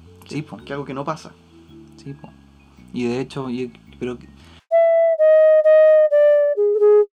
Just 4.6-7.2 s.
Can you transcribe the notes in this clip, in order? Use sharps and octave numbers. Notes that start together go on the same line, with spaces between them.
E5
D#5
D#5
D5
G#4
A4
G#4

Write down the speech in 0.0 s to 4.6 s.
Sí, po. Que algo que no pasa. Sí, po. Y de hecho, y- pero que,